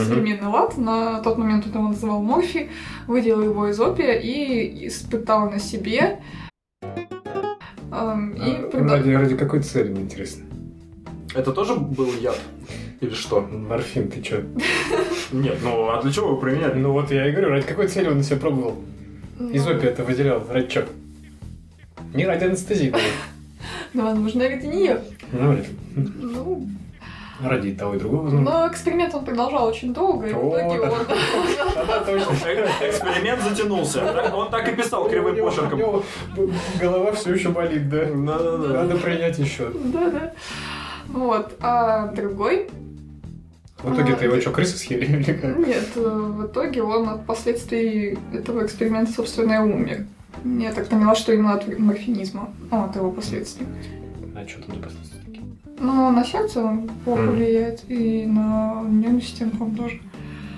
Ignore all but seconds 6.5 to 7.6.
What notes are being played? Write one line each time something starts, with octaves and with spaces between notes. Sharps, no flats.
G2 F#4
D3
F4
F#4
D#2 C#3 E3 G#4
G4
G#4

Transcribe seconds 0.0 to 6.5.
современный лад, на тот момент он его называл морфий, выделил его из опия и испытал на себе.